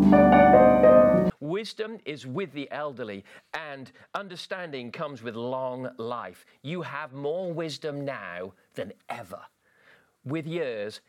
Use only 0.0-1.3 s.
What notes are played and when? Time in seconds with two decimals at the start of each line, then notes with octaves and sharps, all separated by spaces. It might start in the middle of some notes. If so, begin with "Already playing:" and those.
Already playing: D2 D3 G3
0.12 D5 F#5
0.32 D5 F#5
0.53 C5 D#5
0.83 C5 D#5
1.14 F#3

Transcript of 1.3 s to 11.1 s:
Wisdom is with the elderly, and understanding comes with long life. You have more wisdom now than ever with years